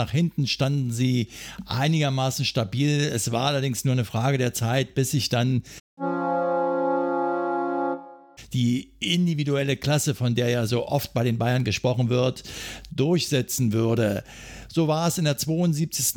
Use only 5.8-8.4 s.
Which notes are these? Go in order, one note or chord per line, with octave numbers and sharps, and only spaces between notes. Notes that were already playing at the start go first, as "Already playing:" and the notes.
F3 C#4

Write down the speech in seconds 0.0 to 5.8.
Nach hinten standen sie einigermaßen stabil. Es war allerdings nur eine Frage der Zeit, bis sich dann